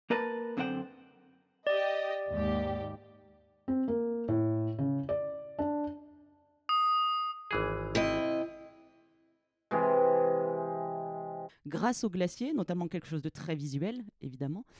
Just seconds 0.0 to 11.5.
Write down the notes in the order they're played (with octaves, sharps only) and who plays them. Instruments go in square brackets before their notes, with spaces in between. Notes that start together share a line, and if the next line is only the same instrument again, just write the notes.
[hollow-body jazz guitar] A#3 A#4 B4 A5
F#2 D3 C4 C5 F#5 G5
[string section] G4 D#5 [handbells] D5
[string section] D#2 G#2 G4
[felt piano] C4
A#3
A2
C#3
D5
D4
[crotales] D#6
[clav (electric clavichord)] G#1 E3 G#4
[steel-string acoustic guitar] C3 E4 D#5
[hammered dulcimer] C3 E3 G#3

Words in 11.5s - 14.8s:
grâce aux glaciers, notamment quelque chose de très visuel, évidemment,